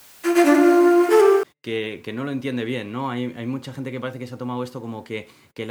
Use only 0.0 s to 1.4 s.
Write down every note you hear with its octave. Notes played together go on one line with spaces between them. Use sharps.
F4
F4
D4
F4
A4
G4